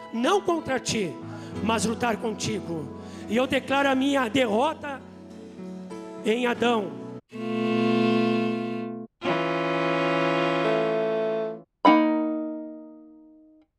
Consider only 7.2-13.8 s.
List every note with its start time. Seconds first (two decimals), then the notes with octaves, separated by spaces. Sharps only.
7.35 B2 A3 F4
9.22 E3 C#4 F4
10.65 A3
11.85 A#3 D#4 F#5 B5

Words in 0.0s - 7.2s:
não contra ti, mas lutar contigo. E eu declaro a minha derrota em Adão,